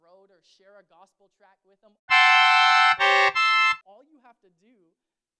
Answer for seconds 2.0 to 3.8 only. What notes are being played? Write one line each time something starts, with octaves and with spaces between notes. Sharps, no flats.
F#5 G5 A5 C6 E6
G4 C5 C#5 G5 A5 A#5
A5 C6 E6